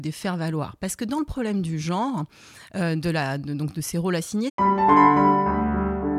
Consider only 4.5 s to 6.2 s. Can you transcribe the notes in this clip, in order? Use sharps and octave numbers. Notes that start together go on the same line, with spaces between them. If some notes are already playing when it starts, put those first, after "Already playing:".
G3 B5
A5
D3 C6
B5
G3 B5
D2
G3
D3